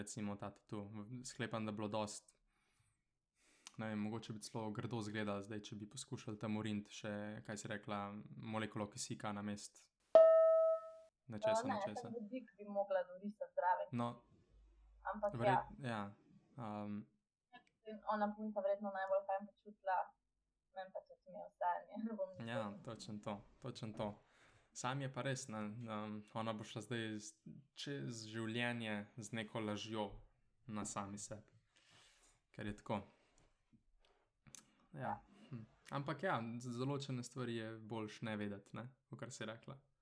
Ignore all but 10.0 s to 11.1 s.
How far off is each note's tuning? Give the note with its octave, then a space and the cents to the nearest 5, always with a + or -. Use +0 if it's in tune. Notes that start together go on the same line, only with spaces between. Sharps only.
E5 -30